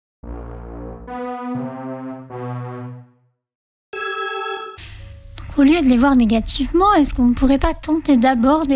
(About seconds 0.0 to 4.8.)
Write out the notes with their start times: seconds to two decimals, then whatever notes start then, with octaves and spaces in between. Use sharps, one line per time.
0.23 A#1
1.07 B3
1.55 C3
2.30 B2
3.93 G4 A4 E6 G#6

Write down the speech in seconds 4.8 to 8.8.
Donc, au lieu de les voir négativement, est-ce qu'on ne pourrait pas tenter d'abord de